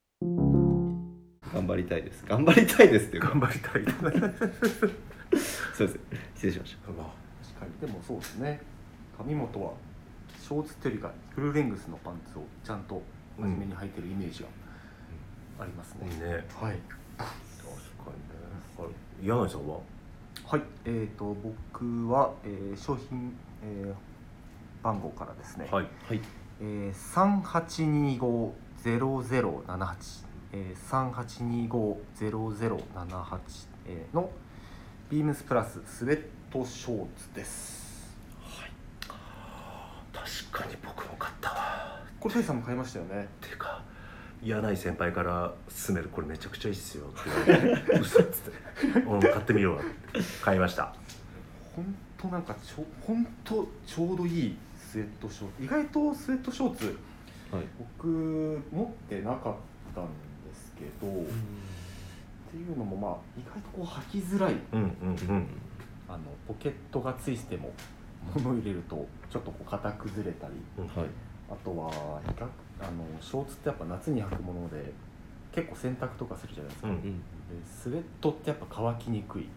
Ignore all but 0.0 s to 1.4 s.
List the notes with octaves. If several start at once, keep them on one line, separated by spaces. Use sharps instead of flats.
F3
C#2
F3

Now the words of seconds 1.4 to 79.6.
頑張りたいです。頑張りたいですっていうか。頑張りたい。そうです。失礼しました。確かに。でもそうですね。上本はショーツっていうよりかフルレングスのパンツをちゃんと真面目に履いてるイメージがありますね、ね。はい。確かにね。あれ柳井さんははい。えー、と僕は、えー商品、えー番号からですね、はい。はい。えー、38250078、えー、38250078、えーの ビームスプラススウェットショーツです確かに僕も買ったわ。これタイさんも買いましたよね？っていうか柳井先輩から勧めるこれめちゃくちゃいいっすよって言われて 嘘っつって。俺も買ってみようって。買いました。本当なんかちょ本当ちょうどいいスウェットショーツ意外とスウェットショーツはい。僕持ってなかったんですけど、っていうのもまあ意外とこう履きづらい。うんうんうん。あのポケットがついても物を入れるとちょっとこう型崩れたり。はい。あとはあのショーツってやっぱ夏に履くもので結構洗濯とかするじゃないですか、うんでスウェットってやっぱ乾きにくい。